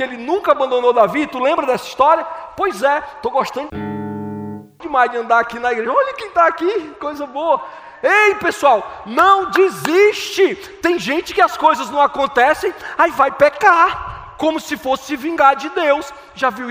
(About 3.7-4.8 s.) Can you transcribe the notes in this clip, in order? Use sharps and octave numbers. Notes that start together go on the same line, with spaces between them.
G#2 D3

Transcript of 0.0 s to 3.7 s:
ele nunca abandonou Davi? Tu lembra dessa história? Pois é, estou gostando